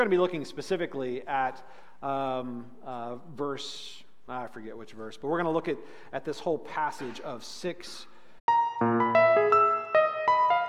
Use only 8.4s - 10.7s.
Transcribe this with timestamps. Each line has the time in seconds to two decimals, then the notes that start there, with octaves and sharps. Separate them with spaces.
8.48 A#5
8.81 A#2
9.00 B5
9.15 E5
9.37 G#4
9.52 E6
9.95 D#5
10.28 B5
10.50 F5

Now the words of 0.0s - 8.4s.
going to be looking specifically at um, uh, verse, I forget which verse, but we're going to look at, at this whole passage of 6